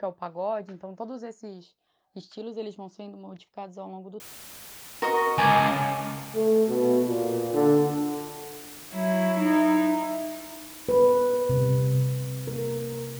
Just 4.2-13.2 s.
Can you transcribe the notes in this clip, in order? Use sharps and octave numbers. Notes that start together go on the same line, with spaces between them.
F#4 A#4 D#5 C#6
C#2 G#5 A5 D6
A3
B2
A#2
D3
F#3 E4
D#4 E4
B4
C3
A#4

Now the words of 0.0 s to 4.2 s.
que é o pagode. Então todos esses estilos eles vão sendo modificados ao longo do